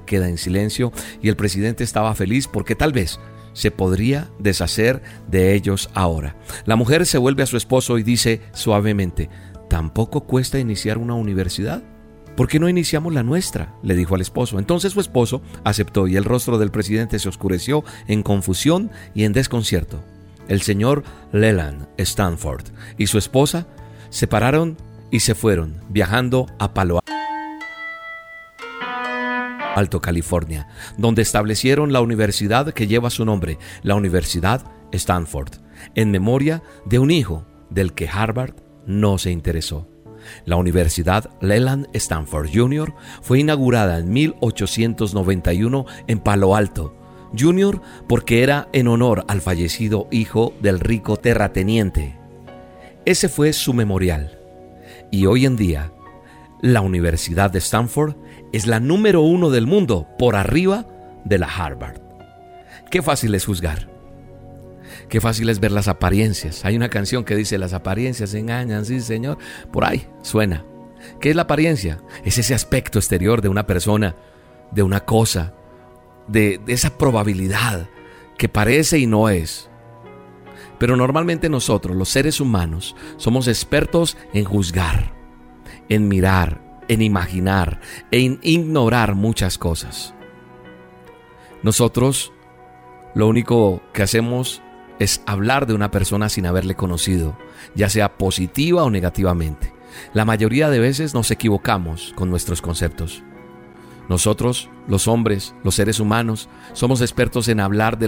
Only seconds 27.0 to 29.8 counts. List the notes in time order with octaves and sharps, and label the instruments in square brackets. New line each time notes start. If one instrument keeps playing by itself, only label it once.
[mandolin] D#4 A5
E5
C4 A#4
[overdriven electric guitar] B3
[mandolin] D#5
[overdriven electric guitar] D4 F4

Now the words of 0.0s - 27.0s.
queda en silencio y el presidente estaba feliz porque tal vez se podría deshacer de ellos ahora. La mujer se vuelve a su esposo y dice suavemente, ¿tampoco cuesta iniciar una universidad? ¿Por qué no iniciamos la nuestra? le dijo al esposo. Entonces su esposo aceptó y el rostro del presidente se oscureció en confusión y en desconcierto. El señor Leland Stanford y su esposa se pararon y se fueron, viajando a Palo